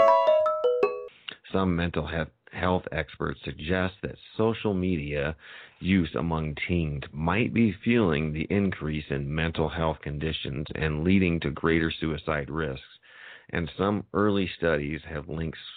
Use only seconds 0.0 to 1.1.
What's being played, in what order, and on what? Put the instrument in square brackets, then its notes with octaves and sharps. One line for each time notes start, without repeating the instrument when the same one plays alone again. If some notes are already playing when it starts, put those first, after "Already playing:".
Already playing: [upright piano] C#5 E5
[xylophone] B5
D#5
E6
B4
G#4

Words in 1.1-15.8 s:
Some mental health experts suggest that social media use among teens might be fueling the increase in mental health conditions and leading to greater suicide risks. And some early studies have linked